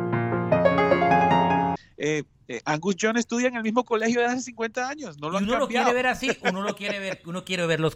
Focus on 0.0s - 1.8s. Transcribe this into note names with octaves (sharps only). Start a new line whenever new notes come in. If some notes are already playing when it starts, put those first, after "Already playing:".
Already playing: A#2 F3
A#2
F3
F2 D#5
C#5
C#3
G#4
F3 C#5
F5
F2 G#5
G#5
F2 A#5
C#3 G#5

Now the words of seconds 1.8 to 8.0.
eh, eh, Angus John estudia en el mismo colegio de hace 50 años, no lo y han uno lo quiere ver así, uno lo quiere ver, uno quiere ver los